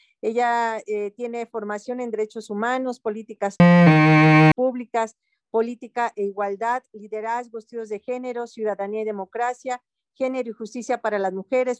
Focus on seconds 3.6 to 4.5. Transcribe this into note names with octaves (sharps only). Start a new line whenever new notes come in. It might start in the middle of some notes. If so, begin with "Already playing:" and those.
Already playing: F3
D#3